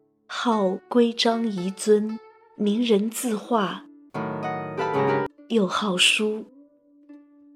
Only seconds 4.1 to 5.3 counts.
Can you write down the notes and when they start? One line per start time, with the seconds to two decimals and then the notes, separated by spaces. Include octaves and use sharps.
4.14 A2 D#3 F#3
4.43 D#5 F#5
4.77 G4 A4 B4 F5 A5 B5
4.93 G#2 C#3 F#3 G4 G#4 A#5
5.07 D4 G4 A#4 B4